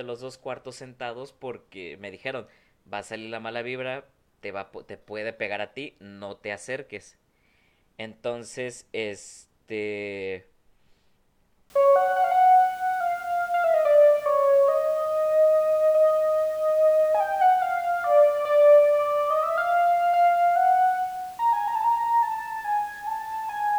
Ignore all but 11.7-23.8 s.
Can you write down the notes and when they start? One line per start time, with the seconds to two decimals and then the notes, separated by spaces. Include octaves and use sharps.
11.75 C#5
11.96 F#5
12.16 F#5
12.24 F5
12.31 F#5
13.01 F5
13.54 F5
13.64 E5
13.74 D#5
13.85 D5
14.26 C#5
14.68 D#5
15.94 D#5
17.15 G#5
17.20 G5
17.41 F#5
17.62 F5
18.04 D5
18.45 D5
19.30 D#5
19.43 E5
19.58 F5
20.13 F5
20.56 F#5
21.39 A#5
21.53 G#5
21.68 A#5
21.75 A5
21.84 A#5
22.23 A5
22.64 G#5
23.07 A5
23.49 G#5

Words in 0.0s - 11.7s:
los dos cuartos sentados porque me dijeron, va a salir la mala vibra, te va te puede pegar a ti, no te acerques. Entonces, este